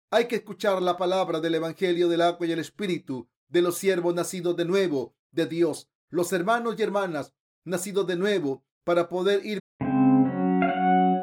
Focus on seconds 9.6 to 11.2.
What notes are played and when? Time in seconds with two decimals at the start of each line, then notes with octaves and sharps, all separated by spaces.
9.81 C#3 G#3 C4
10.25 F#3 C#4
10.62 F5
10.68 F#3 C#4 F#5